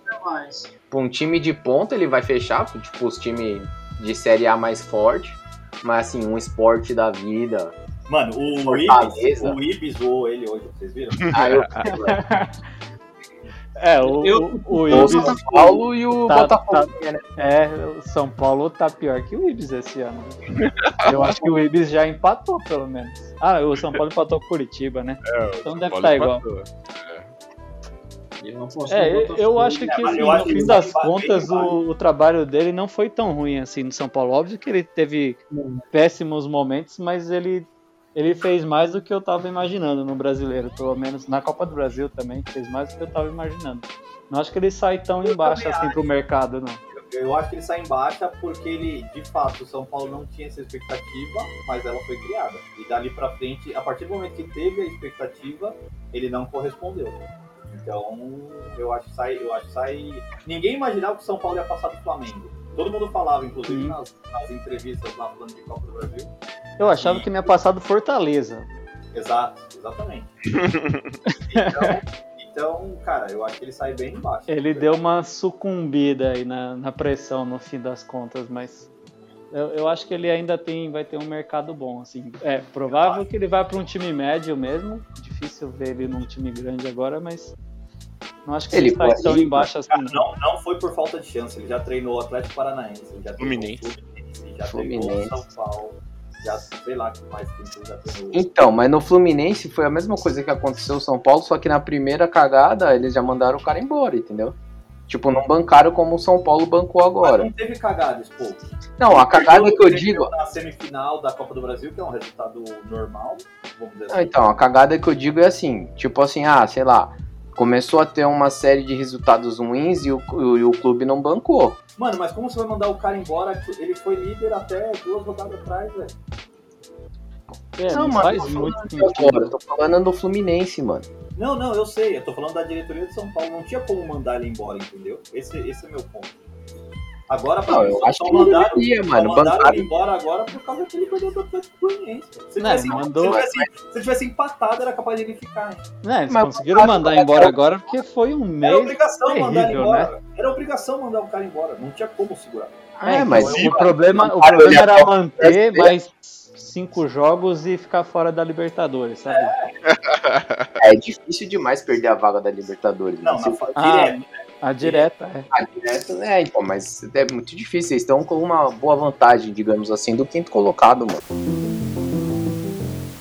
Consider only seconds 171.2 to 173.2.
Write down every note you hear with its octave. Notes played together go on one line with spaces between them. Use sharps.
F2
E3
A3
F1
F2
E3
A2
E3
G3
F1